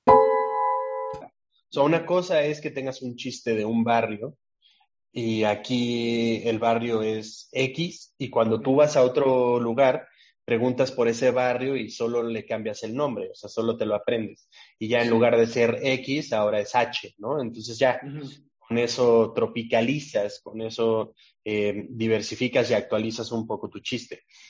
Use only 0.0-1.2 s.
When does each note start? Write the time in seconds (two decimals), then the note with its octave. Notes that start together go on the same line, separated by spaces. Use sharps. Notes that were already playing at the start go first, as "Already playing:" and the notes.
0.07 A4 C5 G#5 B5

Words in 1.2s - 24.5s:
O sea, una cosa es que tengas un chiste de un barrio y aquí el barrio es X y cuando tú vas a otro lugar preguntas por ese barrio y solo le cambias el nombre, o sea, solo te lo aprendes. Y ya en lugar de ser X, ahora es H, ¿no? Entonces ya con eso tropicalizas, con eso eh, diversificas y actualizas un poco tu chiste.